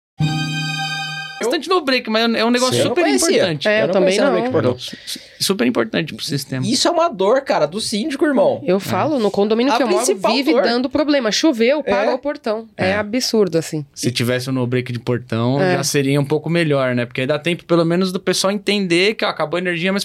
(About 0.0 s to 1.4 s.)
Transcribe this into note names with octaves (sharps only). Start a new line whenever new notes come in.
D#3 B3 C#4 G5 D#6 G6